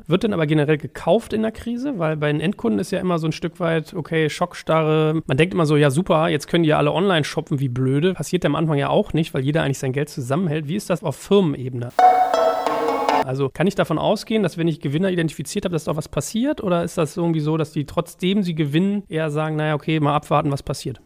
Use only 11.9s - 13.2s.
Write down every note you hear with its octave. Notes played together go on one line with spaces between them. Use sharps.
F#5
E5
D#3
C#4
D3